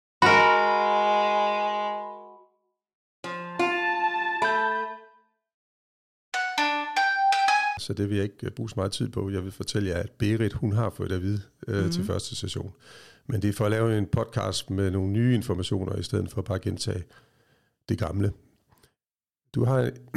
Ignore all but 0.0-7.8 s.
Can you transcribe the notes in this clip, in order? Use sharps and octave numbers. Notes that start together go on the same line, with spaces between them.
G#3 F#4 A#4 B5
F3
F4 A5
A3 B5 G6
F#5
D4
G5
G5
G#5